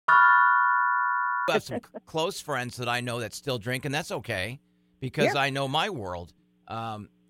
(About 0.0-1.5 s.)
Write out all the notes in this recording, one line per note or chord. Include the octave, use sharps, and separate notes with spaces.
B5 C#6 D#6 F6 F#6 A6